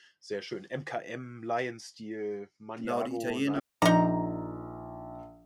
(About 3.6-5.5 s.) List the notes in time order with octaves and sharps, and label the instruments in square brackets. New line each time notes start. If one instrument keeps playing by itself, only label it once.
[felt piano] A#1 [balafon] F3 [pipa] D#4 A#5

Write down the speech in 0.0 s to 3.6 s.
sehr schön. MKM, Lion Steel, Maniago, Genau, Italiener.